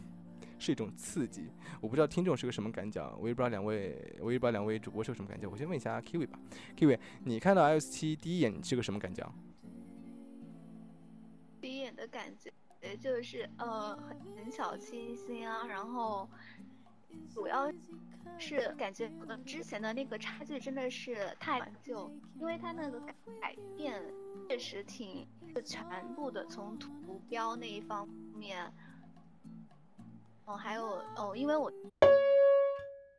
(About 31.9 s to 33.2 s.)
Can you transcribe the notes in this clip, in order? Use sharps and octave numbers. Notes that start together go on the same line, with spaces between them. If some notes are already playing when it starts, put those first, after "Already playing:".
C#5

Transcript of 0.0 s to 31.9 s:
是一种刺激，我不知道听众是个什么感觉，我也不知道两位，我也不知道两位主播是个什么感觉。我先问一下 Kiwi 吧，Kiwi，你看到 iOS 七第一眼是个什么感觉？第一眼的感觉就是呃很小清新啊，然后主要是感觉和之前的那个差距真的是太就，因为它那个改变确实挺全部的，从图标那一方面。哦，还有哦，因为我